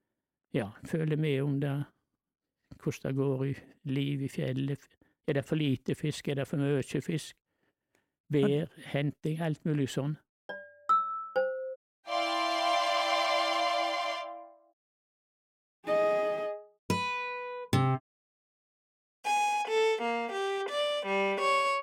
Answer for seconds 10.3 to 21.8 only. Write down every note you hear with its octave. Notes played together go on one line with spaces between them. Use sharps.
D5
E6
C5
E4 D5 F5 G5 C6
G#4 D#5
B4
C3
G#5
A4
A#3
G4
D5
G3
C#5